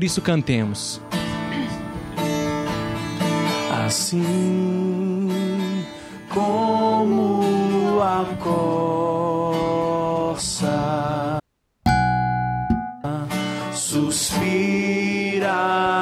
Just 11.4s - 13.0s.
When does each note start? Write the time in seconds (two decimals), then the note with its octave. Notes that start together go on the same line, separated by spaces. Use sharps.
11.86 B1 F#5 G#5 F#6
12.70 B3